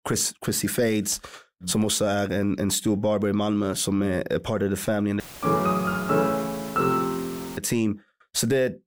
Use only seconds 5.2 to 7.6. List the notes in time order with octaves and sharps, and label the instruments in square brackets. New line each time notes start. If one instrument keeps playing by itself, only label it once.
[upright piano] F#2 C#3 E3 A3 C#4 D6
D#6
F6
C#3 E3 A3 C#4 E4 E6
C3 F3 A3 E6